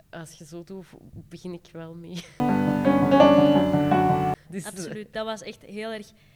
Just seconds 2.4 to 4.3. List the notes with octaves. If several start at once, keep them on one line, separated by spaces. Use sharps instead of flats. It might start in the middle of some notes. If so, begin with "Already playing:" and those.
Already playing: D3 B3
G2
D3
G2 C#4
D3
C#4
G2 D4
D3
F#2
D3
F#2 F#4
D3